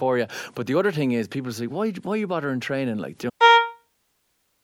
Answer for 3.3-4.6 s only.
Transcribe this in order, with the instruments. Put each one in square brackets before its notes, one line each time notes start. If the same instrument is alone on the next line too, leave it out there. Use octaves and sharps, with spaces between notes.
[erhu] A#4